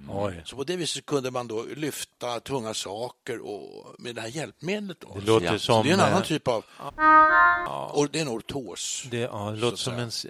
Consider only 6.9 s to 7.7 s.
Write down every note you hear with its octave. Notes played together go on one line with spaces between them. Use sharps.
D#4
F4